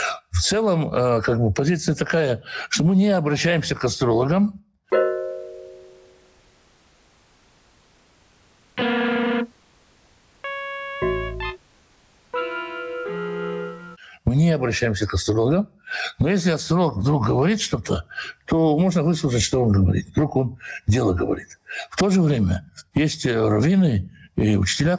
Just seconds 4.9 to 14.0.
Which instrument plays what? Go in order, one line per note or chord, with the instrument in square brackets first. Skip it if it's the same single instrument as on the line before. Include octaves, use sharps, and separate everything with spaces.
[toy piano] F#4 A#4 C5 D#5
[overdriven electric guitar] A#3 B3
[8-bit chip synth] C#5
[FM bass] A1 [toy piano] F#4 D#5 E5
[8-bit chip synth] A5 C6 D#6
[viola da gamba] E4 F4 [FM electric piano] B4 E6 F6
[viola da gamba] F3 [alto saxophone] G#4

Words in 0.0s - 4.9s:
В целом, э, как бы позиция такая, что мы не обращаемся к астрологам,